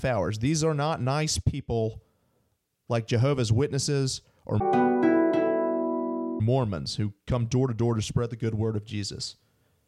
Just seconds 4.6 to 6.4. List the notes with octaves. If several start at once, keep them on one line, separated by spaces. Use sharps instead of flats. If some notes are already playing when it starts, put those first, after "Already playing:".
Already playing: G3 F#4
B3
E4
E4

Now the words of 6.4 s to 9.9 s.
Mormons who come door to door to spread the good word of Jesus.